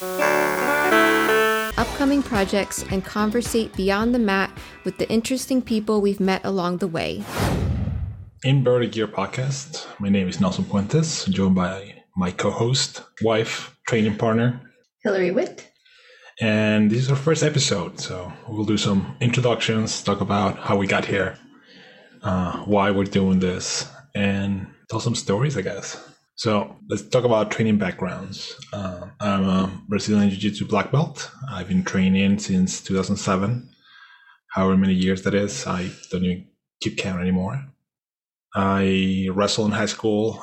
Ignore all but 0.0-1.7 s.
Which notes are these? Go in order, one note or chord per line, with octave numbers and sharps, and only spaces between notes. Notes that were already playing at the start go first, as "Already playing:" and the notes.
Already playing: F#3
D2 D4
D2
B3
D4
F#4
A3 E4
A3 A4